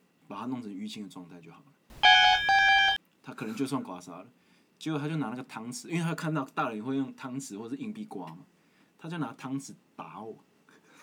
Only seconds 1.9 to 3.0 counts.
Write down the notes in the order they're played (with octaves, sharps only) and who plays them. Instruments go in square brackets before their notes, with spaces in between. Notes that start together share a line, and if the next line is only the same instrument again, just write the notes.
[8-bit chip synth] F#5 G#5 [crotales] G#6 D7 G7
[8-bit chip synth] G5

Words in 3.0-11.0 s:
他可能就算刮痧了。结果他就拿那个汤匙，因为他看到大人会用汤匙或者是硬币刮嘛，他就拿汤匙打我，